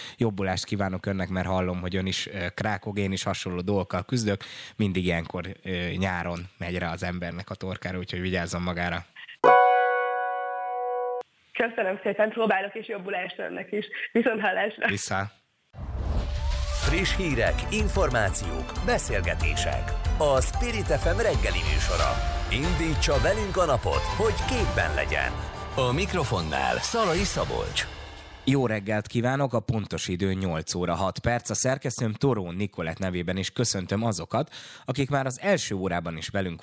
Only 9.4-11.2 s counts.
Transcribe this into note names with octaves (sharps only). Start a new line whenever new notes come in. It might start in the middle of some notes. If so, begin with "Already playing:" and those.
B4 C#5 F#5